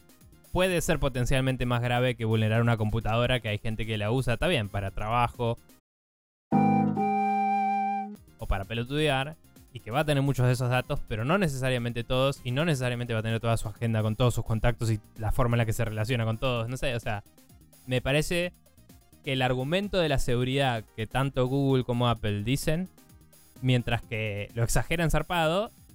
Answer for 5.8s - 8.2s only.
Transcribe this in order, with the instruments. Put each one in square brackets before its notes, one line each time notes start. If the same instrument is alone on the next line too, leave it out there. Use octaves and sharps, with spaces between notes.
[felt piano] G#2 D#3 B3 [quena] G5
[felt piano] G#3 [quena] G5